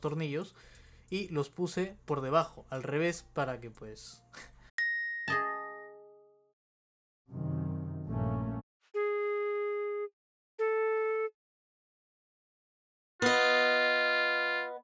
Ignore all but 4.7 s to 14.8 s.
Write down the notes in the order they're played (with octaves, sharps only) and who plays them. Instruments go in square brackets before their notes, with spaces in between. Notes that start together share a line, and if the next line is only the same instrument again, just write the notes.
[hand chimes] A#6
[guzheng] G#4 D#5 A5
[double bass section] F#2 C3 D#3
A#1 G2 A3 A#3 C#4
[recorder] G#4
A4
[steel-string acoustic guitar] B3 D#5 [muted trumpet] F4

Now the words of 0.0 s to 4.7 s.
tornillos y los puse por debajo, al revés, para que pues